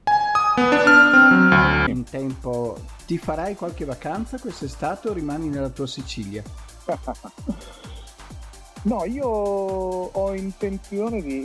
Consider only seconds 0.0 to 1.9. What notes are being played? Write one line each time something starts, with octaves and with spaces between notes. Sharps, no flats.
G#5
D#6
B3
D4
F6
C4
F#3
D2